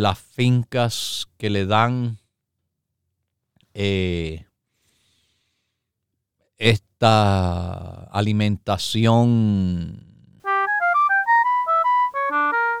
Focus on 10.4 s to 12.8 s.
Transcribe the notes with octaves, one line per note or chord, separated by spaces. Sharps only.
G4
G#5
F5
D6
G5
A#5
B5
E5
B5
C#5
D4
A#4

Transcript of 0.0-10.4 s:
las fincas que le dan eh, esta alimentación